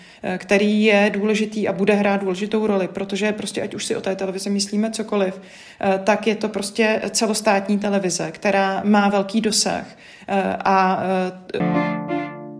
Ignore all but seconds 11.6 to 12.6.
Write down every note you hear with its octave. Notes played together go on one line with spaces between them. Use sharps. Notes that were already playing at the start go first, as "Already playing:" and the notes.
Already playing: D3 F3 A3
D4 F4
D4 F4